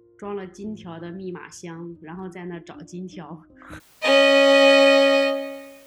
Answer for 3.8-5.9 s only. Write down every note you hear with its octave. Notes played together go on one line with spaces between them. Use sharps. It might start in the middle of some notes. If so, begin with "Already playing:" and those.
C#4 D#5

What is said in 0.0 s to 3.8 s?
装了金条的密码箱，然后在那找金条，